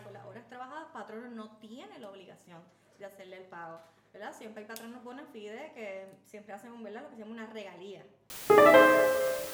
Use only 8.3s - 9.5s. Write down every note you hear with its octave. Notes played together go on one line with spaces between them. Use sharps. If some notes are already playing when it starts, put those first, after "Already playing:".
G#4
D5
E5
C5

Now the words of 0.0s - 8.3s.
Con las horas trabajadas, patrono no tiene la obligación de hacerle el pago, ¿verdad? Siempre hay patronos bona fide que siempre hacen un, ¿verdad? Lo que se llama una regalía